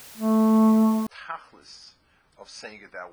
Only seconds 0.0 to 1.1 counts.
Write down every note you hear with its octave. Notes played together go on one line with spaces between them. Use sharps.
A3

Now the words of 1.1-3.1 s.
tachlis of saying it that